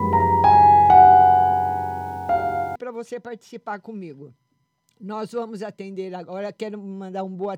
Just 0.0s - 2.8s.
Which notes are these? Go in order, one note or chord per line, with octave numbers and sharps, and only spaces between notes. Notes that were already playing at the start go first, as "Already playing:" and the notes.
Already playing: F#2 F3 G#3 B3 B5
A#5
G#5
F#5
F5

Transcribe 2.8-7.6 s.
para você participar comigo. Nós vamos atender agora. Quero mandar um boa